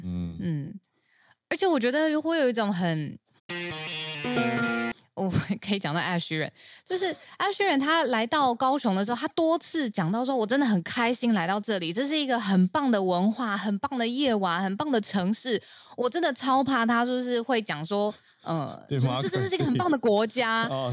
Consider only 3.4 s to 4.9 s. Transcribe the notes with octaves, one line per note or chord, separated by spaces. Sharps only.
F3
D#3
F3
D#3
D3
B3
B2 A#3
A#3
B2
A#2